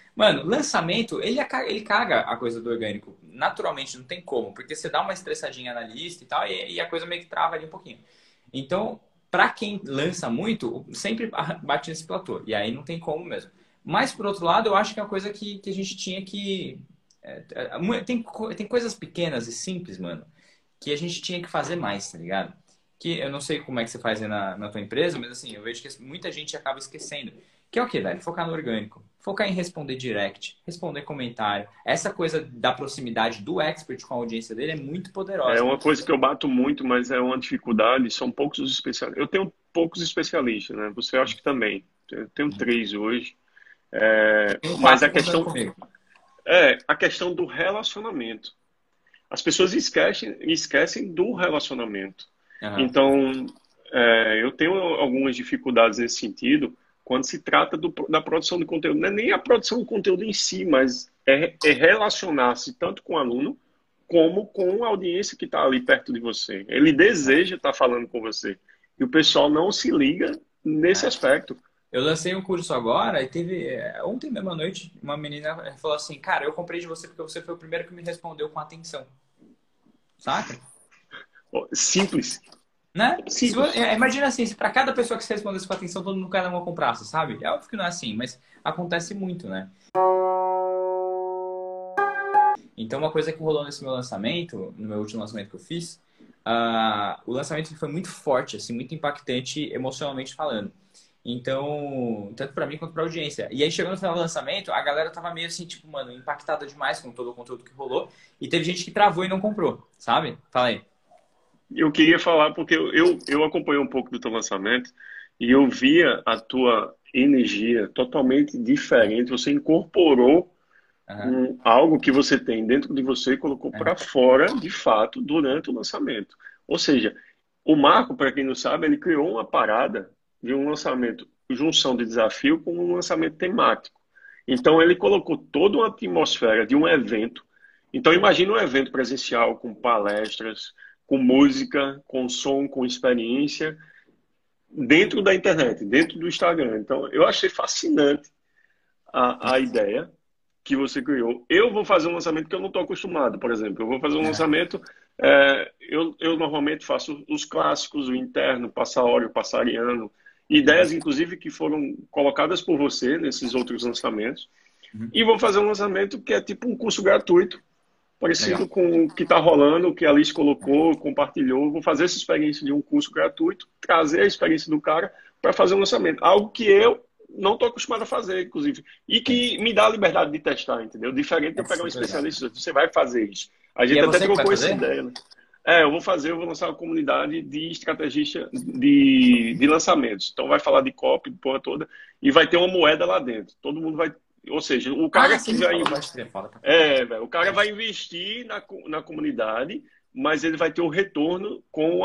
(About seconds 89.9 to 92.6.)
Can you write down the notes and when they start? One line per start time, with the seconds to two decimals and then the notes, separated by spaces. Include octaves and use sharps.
89.95 F#3
91.97 G4
92.34 G#5